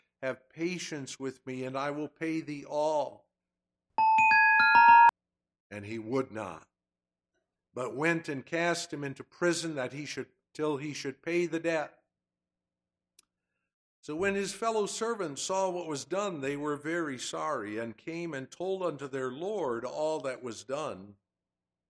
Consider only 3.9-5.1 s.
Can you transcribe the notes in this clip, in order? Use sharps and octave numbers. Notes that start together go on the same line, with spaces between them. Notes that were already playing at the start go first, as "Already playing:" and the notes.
A5
D#7
G#6
F6
A#5
A#5